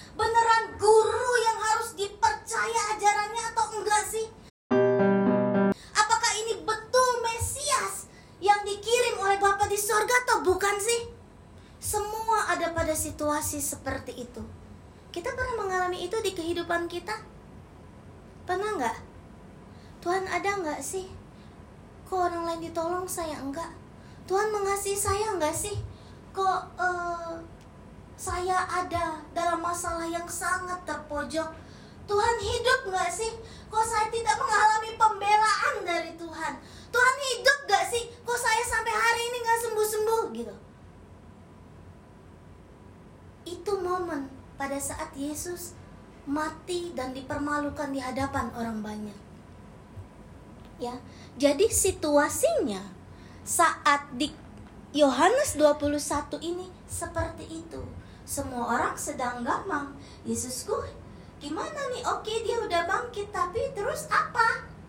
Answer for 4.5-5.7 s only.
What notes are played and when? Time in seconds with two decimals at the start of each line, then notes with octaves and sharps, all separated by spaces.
4.71 B2 G4
4.99 G3
5.26 B2
5.54 G3